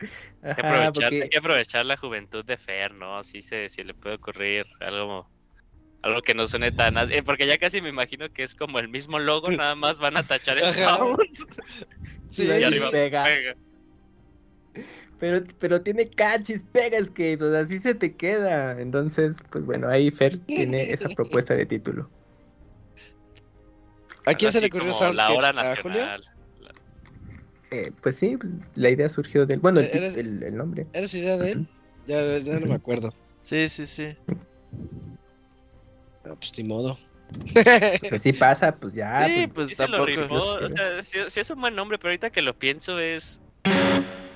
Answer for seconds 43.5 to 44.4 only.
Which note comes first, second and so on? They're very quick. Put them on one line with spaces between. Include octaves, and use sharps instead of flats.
G3 F#3 C#4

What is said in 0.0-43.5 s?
Hay que, aprovechar, porque- hay que aprovechar la juventud de Fer, ¿no? Si se, si le puede ocurrir algo, algo que no suene tan así. eh, porque ya casi me imagino que es como el mismo logo, nada más van a tachar el sound. Sí, Y y arriba pega. pega. Pero, pero tiene cachis, Pegascapes, o sea, así se te queda. Entonces, pues bueno, ahí Fer tiene esa propuesta de título. ¿A quién se le ocurrió La hora Soundscapes? ¿A Julio? nacional. Eh, pues sí, pues, la idea surgió del, bueno, el, Eres- el, el nombre. ¿Era su idea de él? Ya, ya no me acuerdo. Sí, sí, sí. No, pues ni modo. Pues así pasa, pues ya. sí, pues, pues Sí se lo tampoco. rifó, o sea, sí, sí es un buen nombre, pero ahorita que lo pienso es...